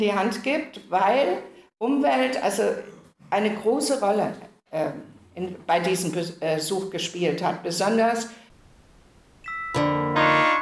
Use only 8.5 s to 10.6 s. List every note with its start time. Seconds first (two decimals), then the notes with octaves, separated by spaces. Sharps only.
9.44 E6 B6 E7
9.74 F2 D3 A#3 B5
10.16 D4 D#4 F4 C6 C#6 G#6 F7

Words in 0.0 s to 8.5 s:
die Hand gibt, weil Umwelt also eine große Rolle äh, in, bei diesem Besuch gespielt hat, besonders